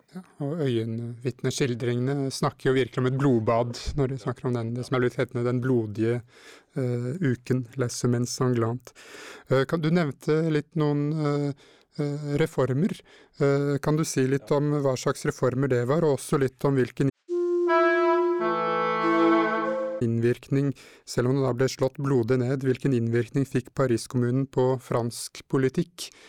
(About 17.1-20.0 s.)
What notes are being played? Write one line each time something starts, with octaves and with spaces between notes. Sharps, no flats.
F4
E4
E3 A3
E4
C5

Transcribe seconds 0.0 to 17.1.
Ja, og øyenvitneskildringene snakker jo virkelig om et blodbad når de snakker om den, det som er blitt hetende den blodige uh, uken, les semaine sanglante. Uh, kan, du nevnte litt noen uh, reformer. Kan du si litt om hva slags reformer det var, og også litt om hvilken